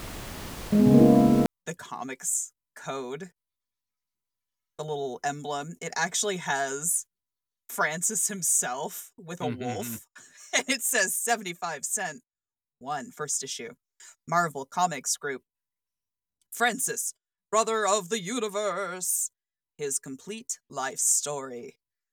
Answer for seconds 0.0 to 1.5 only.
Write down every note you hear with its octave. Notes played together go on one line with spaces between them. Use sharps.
G#3
B3
C#3
A#3
E4